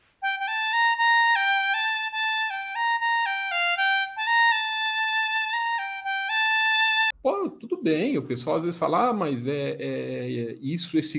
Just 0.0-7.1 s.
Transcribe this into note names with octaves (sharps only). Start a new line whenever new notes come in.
G5
G5
A5
A#5
A#5
G5
A5
A5
G5
A#5
A#5
G5
F5
G5
A5
A#5
A5
A#5
G5
G5
A5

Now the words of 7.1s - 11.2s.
Pô, tudo bem, o pessoal às vezes fala, ah, mas é, é, é, isso, esse